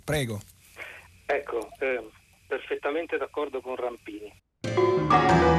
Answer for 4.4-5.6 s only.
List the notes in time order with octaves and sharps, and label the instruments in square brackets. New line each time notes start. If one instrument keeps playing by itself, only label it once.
[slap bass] A2 [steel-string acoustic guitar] C5 D5
[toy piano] F#4
[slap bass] D2 D#3
[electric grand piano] A#2 C#4 A#6 [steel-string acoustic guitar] G#4 [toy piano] F#5 A#5 D6
[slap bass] D#2 G3 [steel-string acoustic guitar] E3 E4 [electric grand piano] F4 G#5 [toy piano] C#5 A#5
[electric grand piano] B4 G#5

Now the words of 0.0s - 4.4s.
Prego. Ecco, eh, perfettamente d'accordo con Rampini.